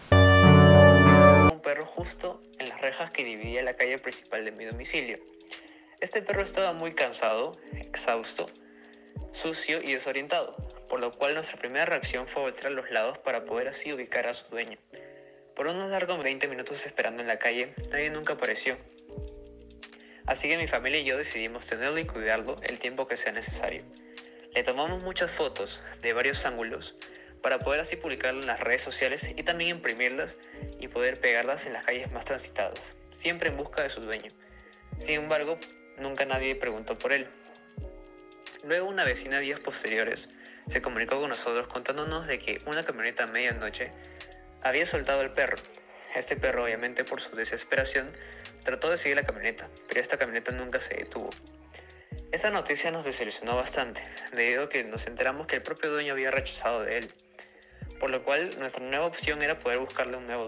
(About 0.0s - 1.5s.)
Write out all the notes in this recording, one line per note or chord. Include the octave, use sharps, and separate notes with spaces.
F#2 D5
D3 F#3
F#2
D3 F#3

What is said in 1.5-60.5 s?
un perro justo en las rejas que dividía la calle principal de mi domicilio. Este perro estaba muy cansado, exhausto, sucio y desorientado, por lo cual nuestra primera reacción fue voltear a los lados para poder así ubicar a su dueño. Por unos largos 20 minutos esperando en la calle, nadie nunca apareció. Así que mi familia y yo decidimos tenerlo y cuidarlo el tiempo que sea necesario. Le tomamos muchas fotos de varios ángulos para poder así publicarlo en las redes sociales y también imprimirlas y poder pegarlas en las calles más transitadas, siempre en busca de su dueño. Sin embargo, nunca nadie preguntó por él. Luego una vecina días posteriores se comunicó con nosotros contándonos de que una camioneta a medianoche había soltado al perro. Este perro obviamente por su desesperación trató de seguir la camioneta, pero esta camioneta nunca se detuvo. Esta noticia nos desilusionó bastante, debido a que nos enteramos que el propio dueño había rechazado de él, por lo cual nuestra nueva opción era poder buscarle un nuevo